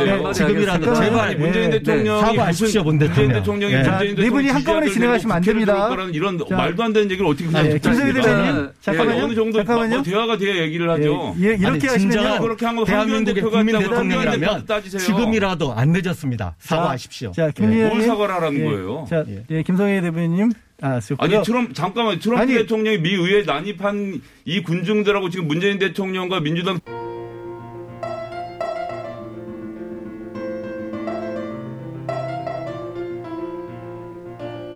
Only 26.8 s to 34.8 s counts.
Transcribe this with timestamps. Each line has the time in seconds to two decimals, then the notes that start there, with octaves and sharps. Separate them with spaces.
26.86 A#2 A#4
27.01 F3
27.16 A#2
27.30 F3
27.44 A#2
27.59 A#2
27.74 F3
27.88 A#2
28.03 A#2 E5
28.17 A#2
28.32 F3 F5
28.46 F3
28.60 F3 E5
28.75 F3 F5
28.89 A#2 E5
29.04 A#2 D5
29.19 A2
29.33 F3
29.48 A2
29.62 A2
29.76 F3
29.91 A2
30.05 A2
30.21 F3
30.35 A2 C5
30.49 F3
30.63 A2 C5
30.78 A2
30.93 A2 D5
31.07 F3 E5
31.22 A2 C5
31.36 A2 D5
31.51 C3
31.65 C3
31.79 E3
31.94 C3
32.08 C3 E5
32.23 E3
32.28 F5
32.38 C3
32.47 E5
32.52 E3
32.66 A#2 D5
32.81 F3
32.95 F3 F4
33.10 A#2
33.24 A#2 E4
33.38 F3
33.54 F3
33.68 A#2
33.82 F3
33.96 F3
34.12 F3
34.25 A#2
34.40 A#2 D4
34.55 F3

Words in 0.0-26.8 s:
돼요. 네, 지금이라도 잠깐만요. 제발 문재인 네. 대통령이 사과하십시오, 문 대통령. 대통령이 네. 문재인 자, 대통령 네 분이 한꺼번에 진행하시면 안 됩니다. 이런 자, 말도 안 되는 얘기를 어떻게 네, 김성희 부탁드립니다. 대변인, 예, 잠깐만요. 어느 정도 잠깐만요. 뭐 대화가 돼야 얘기를 하죠. 예, 예, 이렇게 하시면요. 그렇게 한거 황교안 대표가 국민 대통령이라면. 지금이라도 안 늦었습니다. 사과하십시오. 자, 예. 김리현 뭘 사과를 하라는 거예요? 자, 예, 김성애 대변인 님. 아. 아니 트럼프 잠깐만 트럼프 아니, 대통령이 미 의회에 난입한 이 군중들하고 지금 문재인 대통령과 민주당